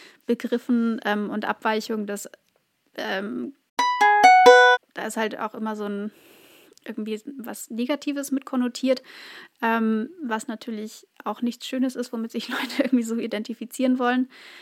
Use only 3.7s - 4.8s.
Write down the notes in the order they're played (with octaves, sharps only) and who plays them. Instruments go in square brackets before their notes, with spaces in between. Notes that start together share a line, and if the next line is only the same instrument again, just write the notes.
[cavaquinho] B5
G#4
F#5
B4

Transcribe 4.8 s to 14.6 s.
da ist halt auch immer so ein irgendwie was Negatives mit konnotiert, ähm, was natürlich auch nichts Schönes ist, womit sich Leute irgendwie so identifizieren wollen.